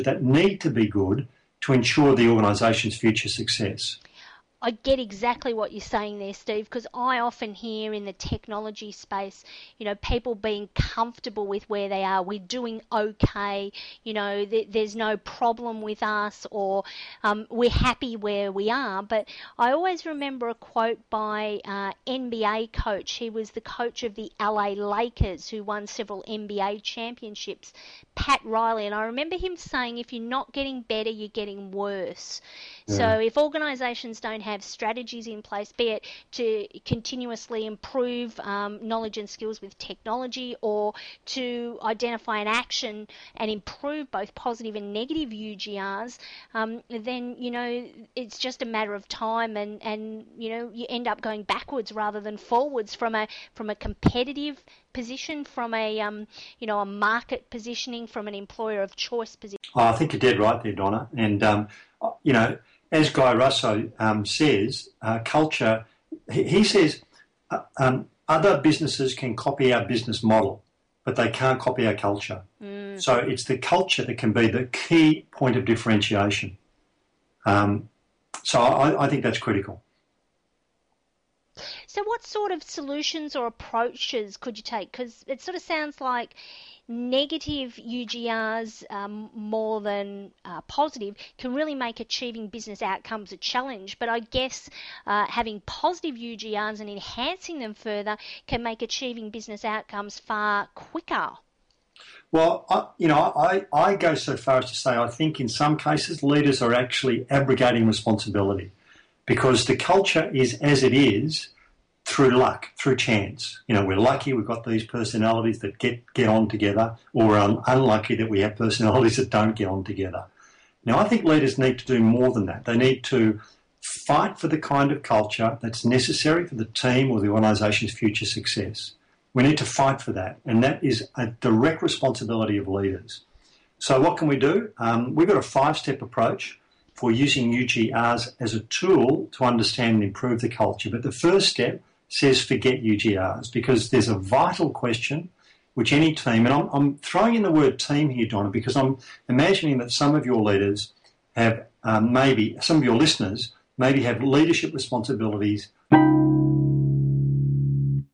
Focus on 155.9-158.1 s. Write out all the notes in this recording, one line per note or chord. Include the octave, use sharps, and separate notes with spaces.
C#2 D#4 G5 G#5 B5